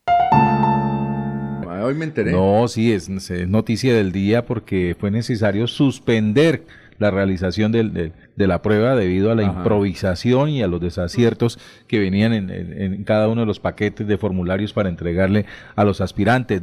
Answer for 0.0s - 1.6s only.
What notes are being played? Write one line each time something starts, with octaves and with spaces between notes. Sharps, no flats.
F5
F#5
C#2 C#3 A3 A5
A5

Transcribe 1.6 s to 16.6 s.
hasta hoy me enteré. No, sí, es, es noticia del día porque fue necesario suspender entender la realización del, de la prueba debido a la Ajá. improvisación y a los desaciertos que venían en, en- en cada uno de los paquetes de formularios para entregarle a los aspirantes.